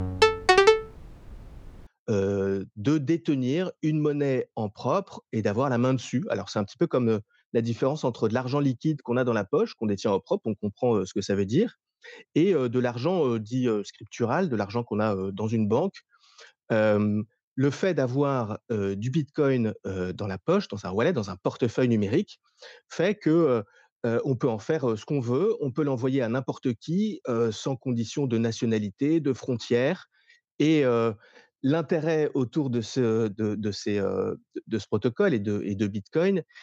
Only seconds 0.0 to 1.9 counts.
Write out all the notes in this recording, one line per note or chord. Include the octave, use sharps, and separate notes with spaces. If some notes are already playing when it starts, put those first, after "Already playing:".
Already playing: F#2
A4
F#4
G4
A4